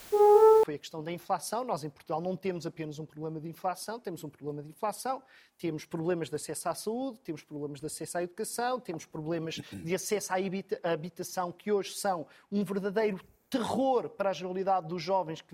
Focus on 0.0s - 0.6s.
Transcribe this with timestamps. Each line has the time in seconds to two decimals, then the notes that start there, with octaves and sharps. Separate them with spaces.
0.12 G#4
0.34 A4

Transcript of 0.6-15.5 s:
foi a questão da inflação. Nós, em Portugal, não temos apenas um problema de inflação, temos um problema de inflação, temos problemas de acesso à saúde, temos problemas de acesso à educação, temos problemas de acesso à habitação, que hoje são um verdadeiro terror para a generalidade dos jovens que